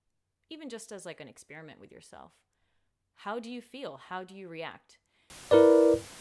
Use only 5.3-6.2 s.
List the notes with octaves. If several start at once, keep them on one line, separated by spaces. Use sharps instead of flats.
E4 A#4 B4 D5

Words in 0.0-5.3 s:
even just as like an experiment with yourself? How do you feel? How do you react?